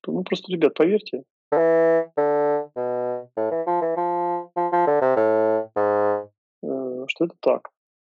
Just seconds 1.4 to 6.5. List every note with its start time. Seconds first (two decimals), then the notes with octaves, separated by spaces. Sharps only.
1.52 D3
1.57 E3
2.17 D3
2.76 B2
3.37 A2
3.51 E3
3.67 F3
3.82 E3
3.97 F3
4.57 F3
4.72 F3
4.87 D3
5.01 C3
5.17 A2
5.76 G#2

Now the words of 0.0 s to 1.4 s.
ну, просто ребят, поверьте,